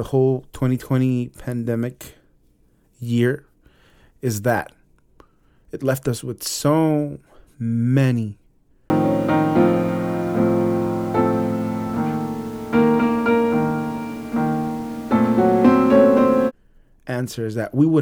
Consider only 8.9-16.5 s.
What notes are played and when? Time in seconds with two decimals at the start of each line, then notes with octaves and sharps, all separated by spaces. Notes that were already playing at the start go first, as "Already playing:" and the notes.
Already playing: A2 D#3 F3 C4 D#4
9.02 C#4
9.28 D#3 D#4
9.55 A2 F3 C4 F4
10.35 A2 F3 C4
11.14 A2 F3 A3 C4 A4
11.94 D#3 A#3
12.73 D#3 A#3 A#4
12.99 A#3 A#4
13.26 A#3 A#4
13.52 D#3 A#3
14.32 D#3 A#3
15.11 A#2 A3 C4 A4
15.37 F#3 F#4
15.64 C4 C5
15.90 A#2 A3 C4 C#4 C#5
16.17 C4 C5